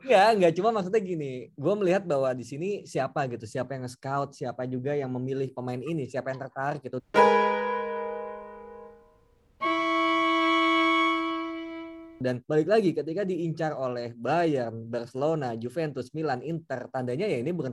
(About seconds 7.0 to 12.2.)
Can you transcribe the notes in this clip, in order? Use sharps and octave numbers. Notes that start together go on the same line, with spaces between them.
G#3 A#4 B4 G#5
E4 C#6